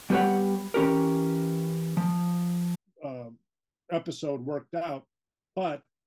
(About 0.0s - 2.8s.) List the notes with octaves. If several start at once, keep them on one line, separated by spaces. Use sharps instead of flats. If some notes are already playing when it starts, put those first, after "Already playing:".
G3 B3 G4 B4 C#5 F#5
E3 C#4 G4 A#4
F3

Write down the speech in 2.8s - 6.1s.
uh, episode worked out, but